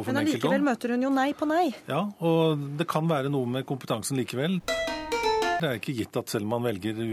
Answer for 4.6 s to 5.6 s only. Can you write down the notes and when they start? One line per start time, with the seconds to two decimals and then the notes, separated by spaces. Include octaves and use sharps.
4.68 E5
4.87 D#4
5.12 A#4
5.23 A4
5.42 F4